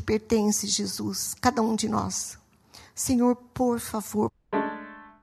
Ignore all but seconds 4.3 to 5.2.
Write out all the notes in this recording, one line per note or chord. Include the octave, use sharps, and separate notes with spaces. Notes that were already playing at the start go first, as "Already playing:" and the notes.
G#3 A3 D4